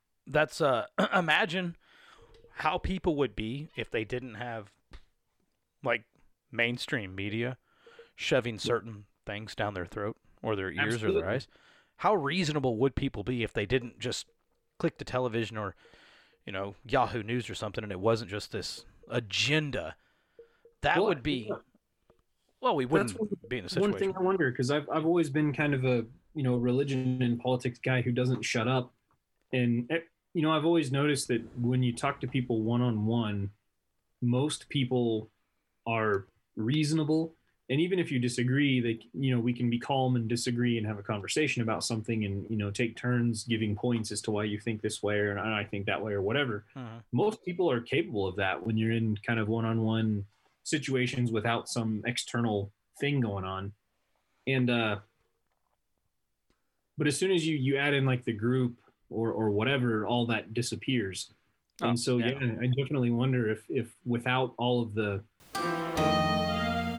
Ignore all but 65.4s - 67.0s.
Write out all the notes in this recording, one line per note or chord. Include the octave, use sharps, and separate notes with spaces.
E3 F3 G4
F2 D#3 A3 D#5
A#3 F5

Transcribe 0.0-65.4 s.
that's uh imagine how people would be if they didn't have like mainstream media shoving certain things down their throat or their ears or their eyes. How reasonable would people be if they didn't just click the television or you know Yahoo News or something and it wasn't just this agenda? That Well, would be well, we wouldn't one- be in a One situation. thing I wonder because I've I've always been kind of a you know religion and politics guy who doesn't shut up, and eh, you know I've always noticed that when you talk to people one on one, most people are reasonable, and even if you disagree, they you know we can be calm and disagree and have a conversation about something, and you know take turns giving points as to why you think this way or I think that way or whatever. Mhm. Most people are capable of that when you're in kind of one on one situations without some external thing going on and uh but as soon as you you add in like the group or or whatever all that disappears Oh, and so yeah. yeah. i definitely wonder if if without all of the